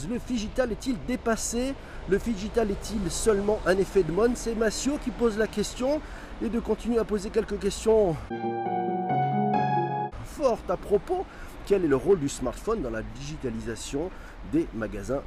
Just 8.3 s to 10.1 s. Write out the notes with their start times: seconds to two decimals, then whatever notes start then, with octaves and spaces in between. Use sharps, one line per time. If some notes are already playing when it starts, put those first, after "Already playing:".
Already playing: A#2 F3 G5
8.43 A#2
8.65 F#3 F#5
8.88 F#3
9.09 C#3 F#5
9.32 G#3
9.54 C#3 G#5
9.76 F3